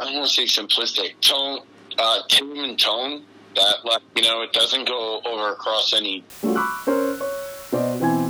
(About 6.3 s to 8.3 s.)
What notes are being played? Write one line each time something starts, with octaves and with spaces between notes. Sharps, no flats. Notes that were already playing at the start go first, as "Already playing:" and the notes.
G3 A3 C#4 F4 F#4
B5 C#6 D6 E6 F#6
C#4 A#4 C5
C#5
B2 C5 D5 D#5
B2 E3 C4 E4 G#5 G#6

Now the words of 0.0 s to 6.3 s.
don't want to say simplistic. Tone, uh, tame and tone. That like you know it doesn't go over across any